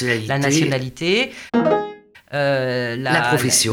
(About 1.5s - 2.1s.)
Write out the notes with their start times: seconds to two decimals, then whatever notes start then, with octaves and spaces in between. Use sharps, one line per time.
1.54 A#3
1.59 E3
1.65 D#4
1.71 G#4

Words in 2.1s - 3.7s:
la, profession.